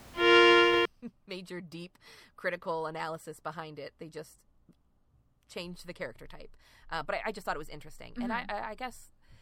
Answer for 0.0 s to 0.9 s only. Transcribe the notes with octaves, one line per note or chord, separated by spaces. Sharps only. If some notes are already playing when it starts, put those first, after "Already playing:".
F4 A#4